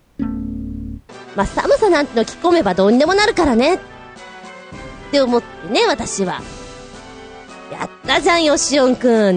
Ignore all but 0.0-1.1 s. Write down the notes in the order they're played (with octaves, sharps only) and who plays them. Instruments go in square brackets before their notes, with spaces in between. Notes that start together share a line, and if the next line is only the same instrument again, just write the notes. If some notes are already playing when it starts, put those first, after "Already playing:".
[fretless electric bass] D1 A3 B3 C#4